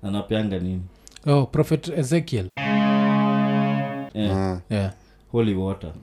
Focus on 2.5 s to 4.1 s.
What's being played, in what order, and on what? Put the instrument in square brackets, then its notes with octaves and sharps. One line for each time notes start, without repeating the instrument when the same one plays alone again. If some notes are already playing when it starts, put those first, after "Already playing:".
[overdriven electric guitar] C#3 [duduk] G#3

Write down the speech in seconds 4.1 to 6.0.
Yeah. Ah, yeah, holy water.